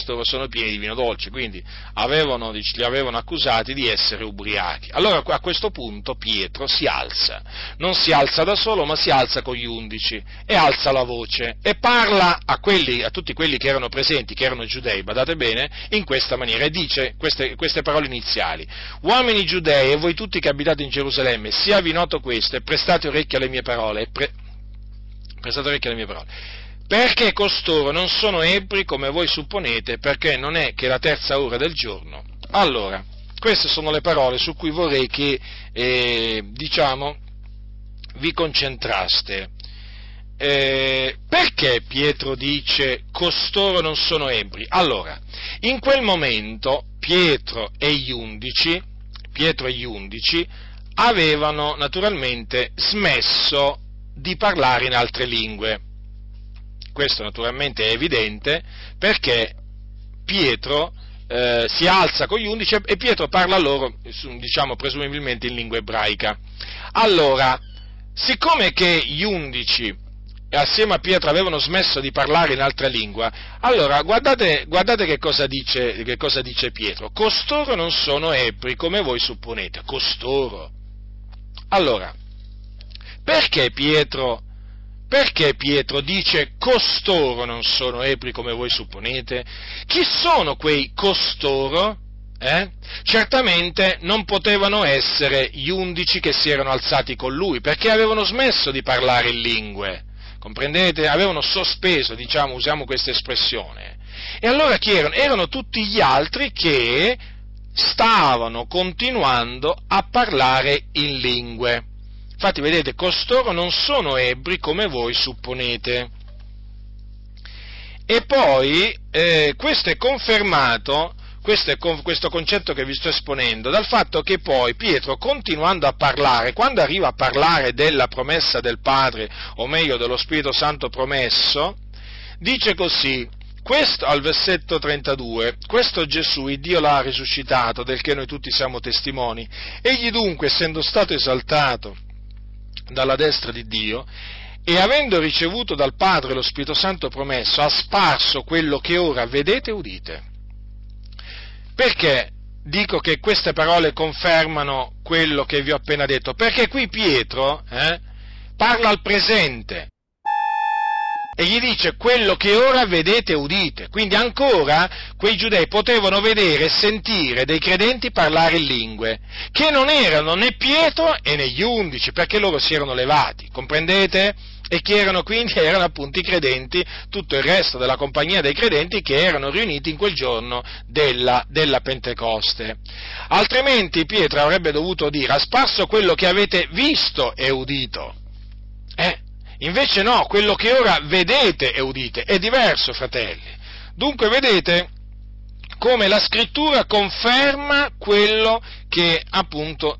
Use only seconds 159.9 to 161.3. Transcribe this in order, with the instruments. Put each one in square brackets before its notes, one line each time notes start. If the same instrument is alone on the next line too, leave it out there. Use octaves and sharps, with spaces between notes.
[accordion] G#5 [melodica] A5